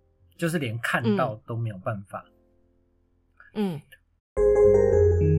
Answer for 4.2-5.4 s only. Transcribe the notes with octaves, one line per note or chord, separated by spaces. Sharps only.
G#1 G#4 C5
G#4 C5
G2
G4 A#4
F2 G#4
G#4
D#3